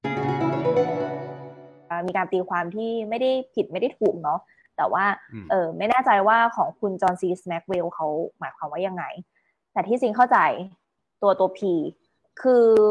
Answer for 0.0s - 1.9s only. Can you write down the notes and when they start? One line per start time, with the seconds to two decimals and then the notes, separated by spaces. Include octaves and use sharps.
0.04 C#3 G#4
0.17 F#4
0.23 C#3
0.28 F#4
0.40 E3 E4
0.52 C#5
0.59 E3
0.65 B4
0.76 D4 F#5
0.88 E5
0.94 C#3
1.00 F#4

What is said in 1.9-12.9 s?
มีการตีความที่ไม่ได้ผิดไม่ได้ถูกเนาะแต่ว่าอืมเออไม่แน่ใจว่าของคุณจอห์นซีสแม็กเวลเขาหมายความว่ายังไงแต่ที่จริงเข้าใจ ตัวตัว P คือ